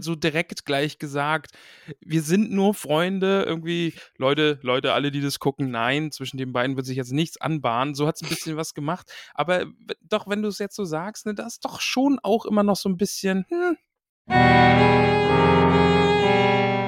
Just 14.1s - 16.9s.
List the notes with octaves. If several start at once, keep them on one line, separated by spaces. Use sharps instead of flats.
E2 B2 G3 F#4
G#4
F2 C3 D#3
G#4
B2 G3